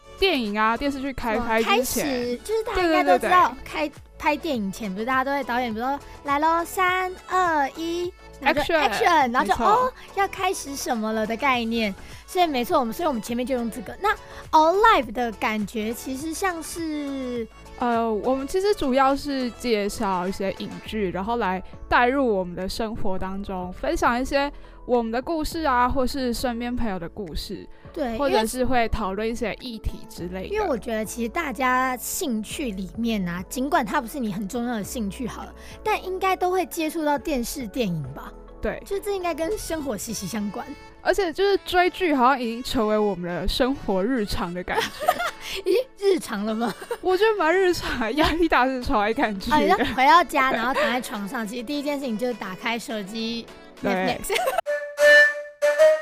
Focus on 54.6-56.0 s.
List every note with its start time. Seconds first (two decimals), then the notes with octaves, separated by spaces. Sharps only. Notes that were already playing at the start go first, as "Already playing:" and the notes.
54.67 D5
54.99 D5
55.62 D5
55.79 D#5